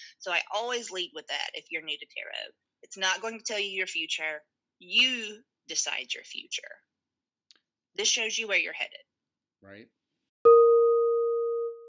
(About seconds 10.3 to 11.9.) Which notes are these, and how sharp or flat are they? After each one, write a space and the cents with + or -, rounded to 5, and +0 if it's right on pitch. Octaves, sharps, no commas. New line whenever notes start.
A#4 +0 D#6 +0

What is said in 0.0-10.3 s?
So I always lead with that if you're new to tarot. It's not going to tell you your future. You decide your future. This shows you where you're headed. Right?